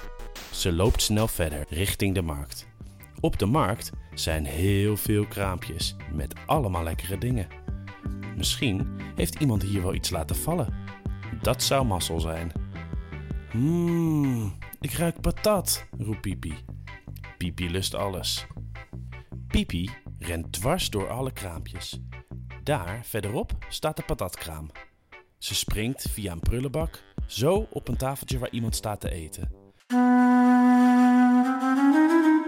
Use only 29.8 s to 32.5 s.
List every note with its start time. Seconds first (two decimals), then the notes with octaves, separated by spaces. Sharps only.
29.90 B3
31.44 C4
31.60 C4
31.76 C#4
31.92 D#4
32.09 E4
32.23 D#4